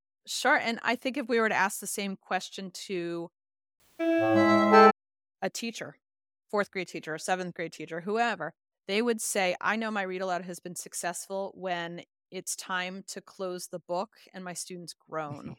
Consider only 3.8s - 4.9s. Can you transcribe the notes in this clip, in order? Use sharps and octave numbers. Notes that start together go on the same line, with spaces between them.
E4
A2
G#3 E5
G#4 A4 G5 A5 E6